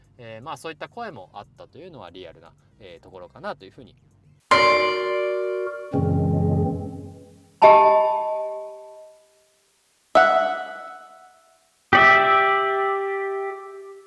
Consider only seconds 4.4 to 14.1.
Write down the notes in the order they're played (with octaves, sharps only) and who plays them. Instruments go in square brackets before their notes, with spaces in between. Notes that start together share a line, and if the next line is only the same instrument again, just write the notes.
[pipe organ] F#4 A#4 [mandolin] D5 [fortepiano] C6
[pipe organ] F#2 E3 C4 [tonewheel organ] A#2 C#3 G#3
[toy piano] G4 D#5 G#5 A5 B5
[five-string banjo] E5 F#5
[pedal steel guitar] G4 D5 E5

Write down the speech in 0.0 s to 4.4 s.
えまあそういった声もあったというのはリアルな、えところかなというふうに